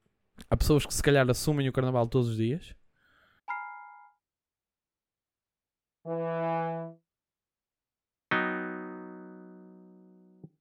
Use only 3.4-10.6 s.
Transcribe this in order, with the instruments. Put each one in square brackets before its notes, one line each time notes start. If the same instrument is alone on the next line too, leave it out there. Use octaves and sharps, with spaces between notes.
[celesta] G#5 A#5 B5 F6 C7
[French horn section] E3
[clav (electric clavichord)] F#3 B3 D#4 G5